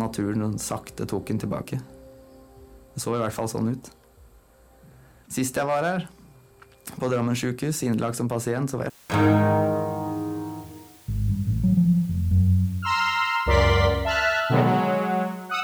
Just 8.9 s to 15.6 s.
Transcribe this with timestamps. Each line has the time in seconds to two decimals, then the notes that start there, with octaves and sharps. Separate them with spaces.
9.10 E2 G#2 D#3
11.08 G#1
11.28 G2
11.47 A1
11.63 F#3
11.77 F3
12.09 F1
12.31 F#2
12.82 A#5 C6 E6 F6
13.46 C#2 F#2 A#4 D5 C6 B6
14.05 E5 A5 F6 F#6
14.50 B2 D3 D#3 F#3 G#3 A3
14.66 F#3 G#3
15.49 F#5 D#6 E6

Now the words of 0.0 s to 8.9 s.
naturen sakte tok den tilbake. Det så i hvert fall sånn ut. Sist jeg var her, på Drammen sykehus, innlagt som pasient, så var